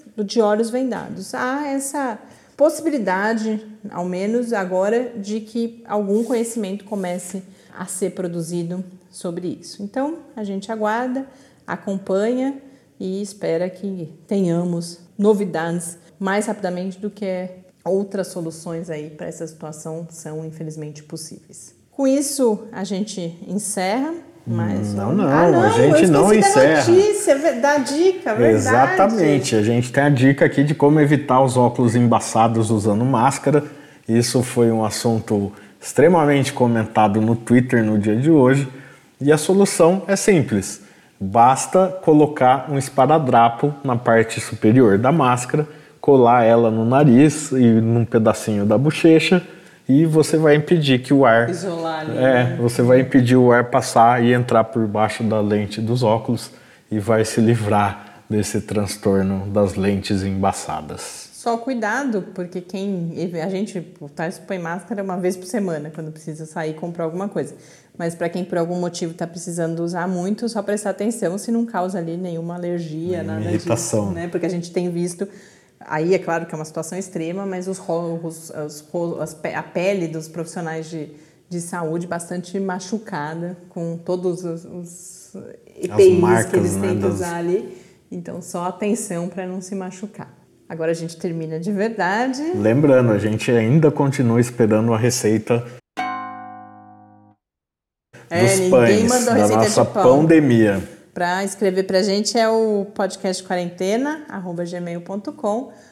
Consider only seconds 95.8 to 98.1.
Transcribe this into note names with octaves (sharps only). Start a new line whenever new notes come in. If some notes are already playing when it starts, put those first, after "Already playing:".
G#2 C4 F#5